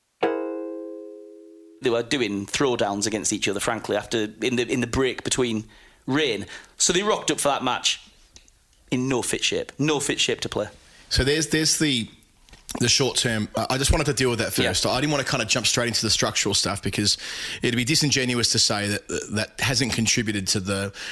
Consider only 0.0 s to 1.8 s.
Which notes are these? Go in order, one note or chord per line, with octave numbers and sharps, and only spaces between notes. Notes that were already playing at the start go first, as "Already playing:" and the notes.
E4 G#4 A#4 C5 F#5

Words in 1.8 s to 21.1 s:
They were doing throwdowns against each other. Frankly, after in the in the break between rain, so they rocked up for that match in no fit shape. No fit shape to play. So there's there's the the short term. I just wanted to deal with that first. Yeah. I didn't want to kind of jump straight into the structural stuff because it'd be disingenuous to say that that hasn't contributed to the